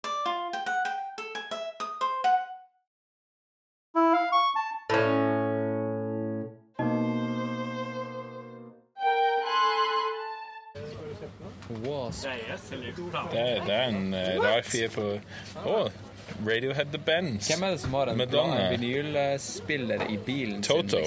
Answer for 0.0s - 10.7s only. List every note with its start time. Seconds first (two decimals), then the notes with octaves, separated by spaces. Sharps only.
0.04 D5
0.26 F4
0.53 G5
0.66 F#5
0.85 G5
1.18 A4
1.35 G#5
1.51 E5
1.80 D#6
2.01 C5
2.24 F#5
3.95 E4
4.13 F5
4.32 C#6
4.56 A5
4.90 A2 C#4
6.79 B2 A#3 D#4 C5 D#5 A5
9.00 A#4 G5
9.45 A4 G#5 B5 C6 F#6
10.14 A5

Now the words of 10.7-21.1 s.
Wasp. Det er, det er en uh, rar fyr på oh, Radiohead The Bends. Hvem er det som har en, Madonna. en vinylspiller i bilen Toto.